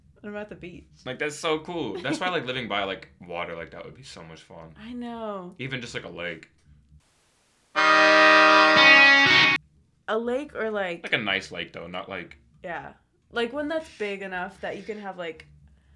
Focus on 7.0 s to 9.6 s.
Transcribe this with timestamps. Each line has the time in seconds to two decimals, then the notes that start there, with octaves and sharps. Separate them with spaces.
7.77 D#3 G3 D#5
8.77 C#4
9.26 D#4 F#4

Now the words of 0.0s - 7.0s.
I'm at the beach. Like that's so cool. That's why like living by like water like that would be so much fun. I know. Even just like a lake.